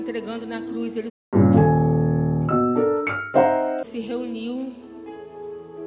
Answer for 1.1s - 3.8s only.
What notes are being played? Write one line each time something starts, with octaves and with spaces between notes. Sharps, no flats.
G2 A#2 C#3
D#1 A4 G#5
B2 E6
D4 A4 A#4
F6 C#7
C4 D#4 C5 E5 F#5 A#5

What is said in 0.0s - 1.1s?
entregando na cruz, ele